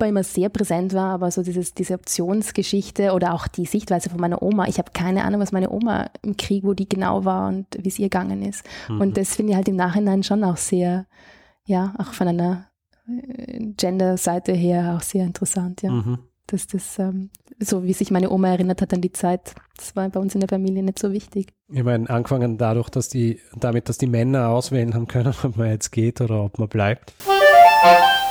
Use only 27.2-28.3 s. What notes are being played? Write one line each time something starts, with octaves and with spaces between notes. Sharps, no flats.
G4
D5
F5
A5
C5 F5 A5
G5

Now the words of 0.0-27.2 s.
immer sehr präsent war, aber so dieses, diese Optionsgeschichte oder auch die Sichtweise von meiner Oma. Ich habe keine Ahnung, was meine Oma im Krieg, wo die genau war und wie es ihr gegangen ist. Mhm. Und das finde ich halt im Nachhinein schon auch sehr, ja, auch von einer Gender-Seite her auch sehr interessant, ja. Mhm. Dass das, ähm, so wie sich meine Oma erinnert hat an die Zeit, das war bei uns in der Familie nicht so wichtig. Ich meine, angefangen dadurch, dass die, damit, dass die Männer auswählen haben können, ob man jetzt geht oder ob man bleibt.